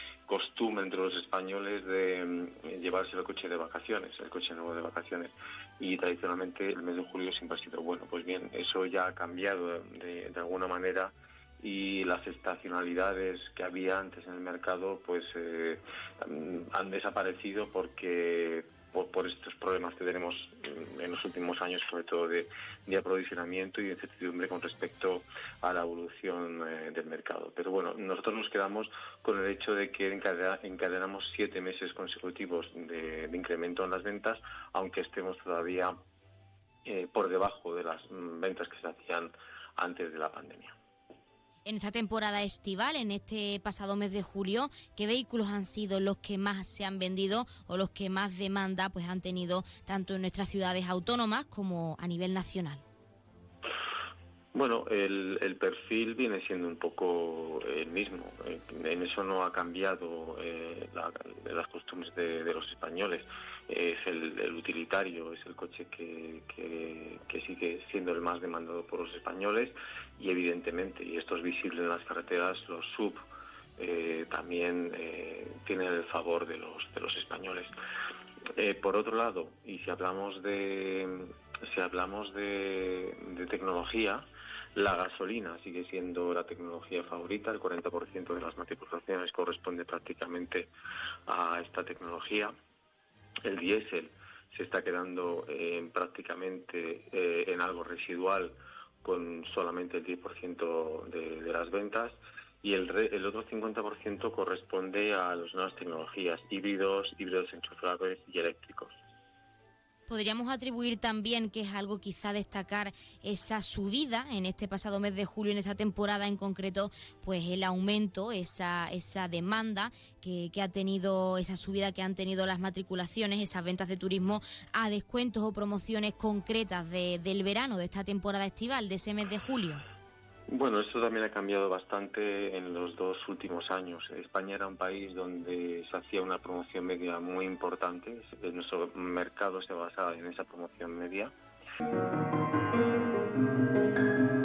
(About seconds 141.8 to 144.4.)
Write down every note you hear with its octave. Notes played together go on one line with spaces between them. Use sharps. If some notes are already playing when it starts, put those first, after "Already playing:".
Already playing: D#3 A#3 F#5
F#3
D#3
D#3 C6
G#2
A#3
A#3
G#3
C3
C3
G#3
C3 G#6
C3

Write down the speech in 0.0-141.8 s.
costumbre entre los españoles de mm, llevarse el coche de vacaciones, el coche nuevo de vacaciones. Y tradicionalmente el mes de julio siempre ha sido bueno. Pues bien, eso ya ha cambiado de, alguna manera y las estacionalidades que había antes en el mercado pues eh, mm, han desaparecido porque por, estos problemas que tenemos en los últimos años, sobre todo de, aprovisionamiento y de incertidumbre con respecto a la evolución eh, del mercado. Pero bueno, nosotros nos quedamos con el hecho de que encadena- encadenamos siete meses consecutivos de, de incremento en las ventas, aunque estemos todavía eh, por debajo de las mm, ventas que se hacían antes de la pandemia. En esta temporada estival, en este pasado mes de julio, ¿qué vehículos han sido los que más se han vendido o los que más demanda pues han tenido tanto en nuestras ciudades autónomas como a nivel nacional? Bueno, el, el perfil viene siendo un poco el mismo. En eso no ha cambiado eh, la- las costumbres de, los españoles. Es el, utilitario, es el coche que sigue siendo el más demandado por los españoles y evidentemente, y esto es visible en las carreteras, los sub eh, también eh, tienen el favor de los, de los españoles. Eh, por otro lado, y si hablamos de, si hablamos de, de tecnología, la gasolina sigue siendo la tecnología favorita, el 40% de las matriculaciones corresponde prácticamente a esta tecnología. El diésel se está quedando eh, prácticamente eh, en algo residual con solamente el 10% de, las ventas y el, el otro 50% corresponde a las nuevas tecnologías, híbridos, híbridos enchufables y eléctricos. Podríamos atribuir también, que es algo quizá destacar, esa subida en este pasado mes de julio, en esta temporada en concreto, pues el aumento, esa, esa demanda que, que ha tenido, esa subida que han tenido las matriculaciones, esas ventas de turismo a descuentos o promociones concretas de- del verano, de esta temporada estival, de ese mes de julio. Bueno, esto también ha cambiado bastante en los dos últimos años. España era un país donde se hacía una promoción media muy importante. Nuestro mercado se basaba en esa promoción media.